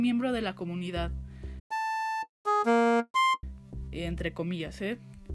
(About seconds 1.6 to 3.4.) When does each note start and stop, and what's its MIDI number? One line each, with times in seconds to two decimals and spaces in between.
1.71 2.22 81
2.46 2.62 68
2.66 3.00 58
3.15 3.33 84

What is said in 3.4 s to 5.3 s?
entre comillas, ¿eh?